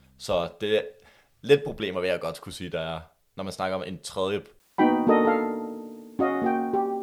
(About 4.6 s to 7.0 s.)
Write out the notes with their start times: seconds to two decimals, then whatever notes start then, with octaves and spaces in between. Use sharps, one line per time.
4.78 A#3 B3 D#4 F#4 G5 B5
5.07 A#3 D4 F#4 A4 A#4 D#5
5.25 A4 F5
6.19 C#4 F#4 D#5 F5
6.42 A#3 F#4 G5
6.74 G4